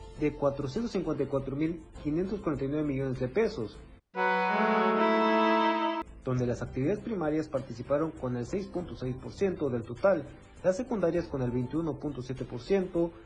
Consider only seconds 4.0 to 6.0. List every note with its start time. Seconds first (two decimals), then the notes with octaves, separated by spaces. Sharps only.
4.16 F#3 B4
4.51 G#3 A3
4.97 D#4 E4